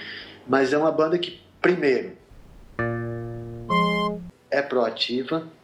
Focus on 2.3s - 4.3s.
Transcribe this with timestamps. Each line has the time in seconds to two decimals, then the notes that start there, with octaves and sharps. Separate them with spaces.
2.79 A#2 D5
3.70 F3 G#3 C6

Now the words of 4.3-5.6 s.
é proativa,